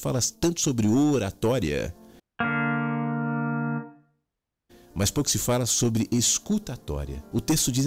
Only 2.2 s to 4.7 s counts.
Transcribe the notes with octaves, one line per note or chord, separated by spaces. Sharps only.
D3 A#3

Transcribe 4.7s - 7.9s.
mas pouco se fala sobre escutatória. O texto diz